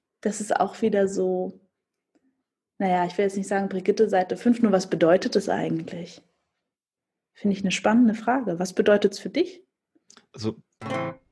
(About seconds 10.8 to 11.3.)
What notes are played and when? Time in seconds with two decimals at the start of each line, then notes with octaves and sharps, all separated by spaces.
10.81 A2
10.86 C#3
10.90 C4
10.94 E3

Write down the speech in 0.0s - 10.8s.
das ist auch wieder so, naja, ich will jetzt nicht sagen Brigitte Seite 5, nur was bedeutet es eigentlich? Finde ich eine spannende Frage. Was bedeutet es für dich? Also